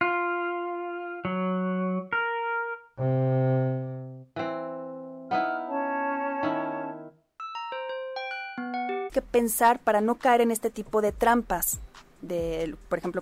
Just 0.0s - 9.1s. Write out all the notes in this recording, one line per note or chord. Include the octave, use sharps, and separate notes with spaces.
F4
F#3
A#4
C3
E3 C4
B3 D#4 E4 F6
C#4 C#5 A5
D#3 E4
E6
A#5
C5
C5
G5
F#6
B3
F#5
G4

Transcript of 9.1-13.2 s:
que pensar para no caer en este tipo de trampas, de, por ejemplo,